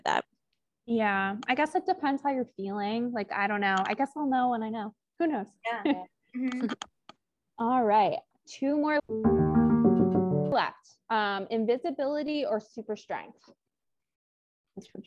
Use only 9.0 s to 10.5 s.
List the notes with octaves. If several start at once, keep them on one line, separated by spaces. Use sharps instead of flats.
A3
D#2
D#3
A#3
A#3
F#3
F#3
F#3
D3